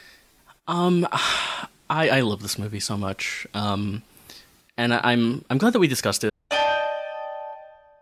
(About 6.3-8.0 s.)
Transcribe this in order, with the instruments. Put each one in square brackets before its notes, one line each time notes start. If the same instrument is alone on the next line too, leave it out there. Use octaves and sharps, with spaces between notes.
[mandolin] D5 D#5 G5 A5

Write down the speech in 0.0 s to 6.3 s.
Um, I, I love this movie so much. Um, and I'm I'm glad that we discussed it.